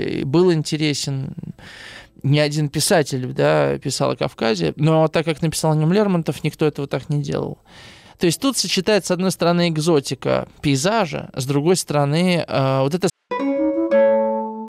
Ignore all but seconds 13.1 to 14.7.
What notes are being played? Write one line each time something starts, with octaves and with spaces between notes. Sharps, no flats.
B4
C#4 C#5
D#4
E4
A3 C#5